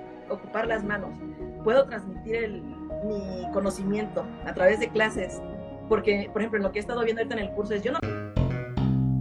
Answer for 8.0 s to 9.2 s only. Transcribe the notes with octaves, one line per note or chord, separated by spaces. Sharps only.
G#2
F1
B2
C2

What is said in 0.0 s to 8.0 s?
ocupar las manos, puedo transmitir mi conocimiento a través de clases, porque, por ejemplo, lo que he estado viendo ahorita en el curso es, yo no